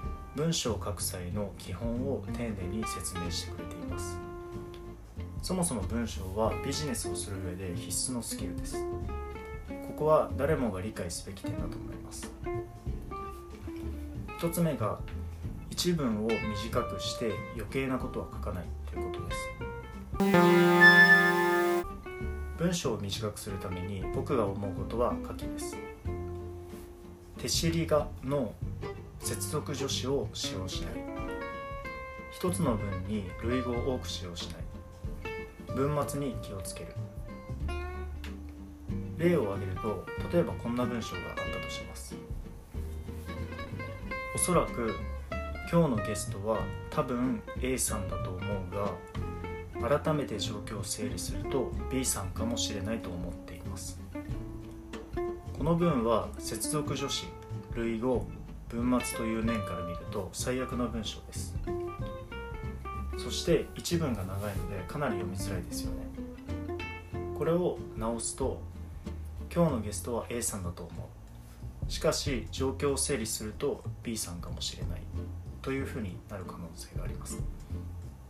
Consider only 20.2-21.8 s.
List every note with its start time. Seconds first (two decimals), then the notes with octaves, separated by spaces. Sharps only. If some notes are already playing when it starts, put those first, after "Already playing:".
Already playing: G3
20.34 F3
20.81 A6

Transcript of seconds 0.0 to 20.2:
文章を書く際の基本を丁寧に説明してくれています。そもそも文章はビジネスをする上で必須のスキルです。ここは誰もが理解すべき点だと思います。1つ目が 一文を短くして余計なことは書かないということです。